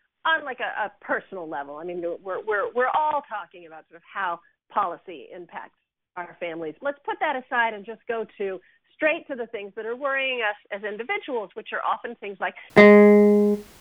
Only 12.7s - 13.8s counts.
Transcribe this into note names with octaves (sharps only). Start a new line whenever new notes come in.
G#3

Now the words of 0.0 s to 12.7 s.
on like a, a personal level. I mean, we're we're we're all talking about sort of how policy impacts our families. Let's put that aside and just go to straight to the things that are worrying us as individuals, which are often things like